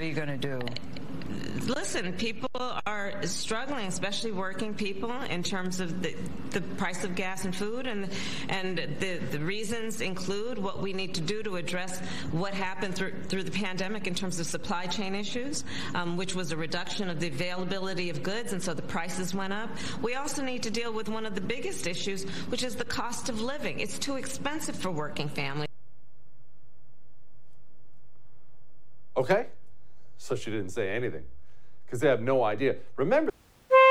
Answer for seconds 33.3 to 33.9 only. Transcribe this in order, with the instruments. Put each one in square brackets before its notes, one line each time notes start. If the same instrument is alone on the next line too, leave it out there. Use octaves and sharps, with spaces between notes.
[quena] C5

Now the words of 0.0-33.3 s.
you going to do? Listen, people are struggling, especially working people, in terms of the, the price of gas and food, and and the, the reasons include what we need to do to address what happened through through the pandemic in terms of supply chain issues, um, which was a reduction of the availability of goods, and so the prices went up. We also need to deal with one of the biggest issues, which is the cost of living. It's too expensive for working families. Okay, so she didn't say anything because they have no idea. Remember